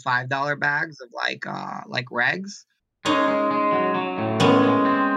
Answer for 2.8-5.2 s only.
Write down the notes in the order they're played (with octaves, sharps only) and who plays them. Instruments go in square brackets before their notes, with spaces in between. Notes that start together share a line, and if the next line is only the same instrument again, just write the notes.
[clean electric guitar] G#3 [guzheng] C#4 D#4
[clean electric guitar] G#3
G#3
F#3
F#3
A2
[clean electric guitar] G#3 [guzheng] B3 C#4
[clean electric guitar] G#3
C4